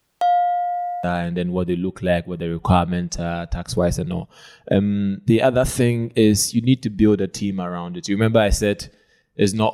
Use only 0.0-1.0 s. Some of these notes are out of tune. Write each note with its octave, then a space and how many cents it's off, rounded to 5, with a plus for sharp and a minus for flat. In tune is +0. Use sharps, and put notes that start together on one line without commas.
F5 +20